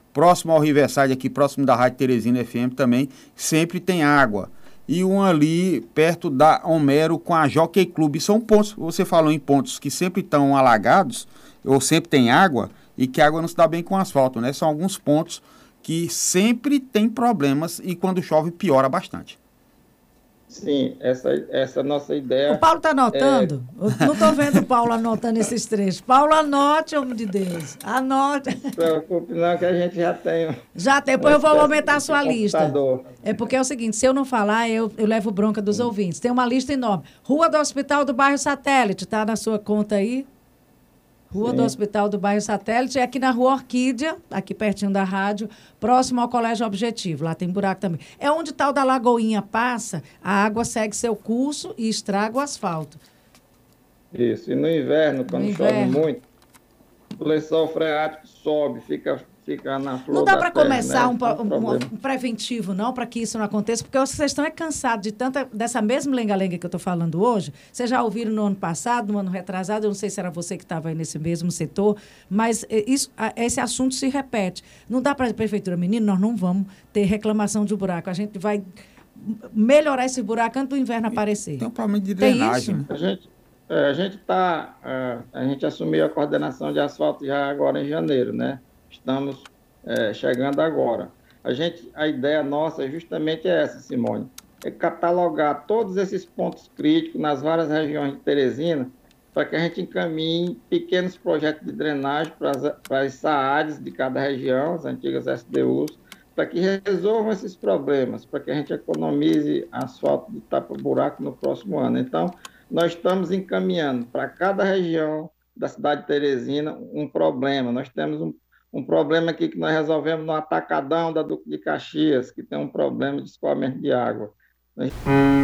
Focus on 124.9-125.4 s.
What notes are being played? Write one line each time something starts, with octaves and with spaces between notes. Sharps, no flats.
C#3